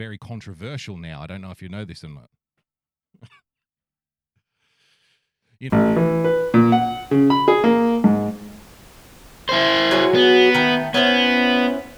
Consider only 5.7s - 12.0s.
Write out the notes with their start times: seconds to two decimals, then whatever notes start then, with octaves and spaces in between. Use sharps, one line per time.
5.72 A1
5.96 E3
6.24 B4
6.54 A#2
6.72 F#5
7.11 C#3
7.30 B5
7.48 G#4
7.64 A#3
8.04 G#2
9.49 E4 C5
9.91 F#3 F#4 G#4
10.15 B3
10.54 D#3 A3
10.94 B3 C#4 E4 C5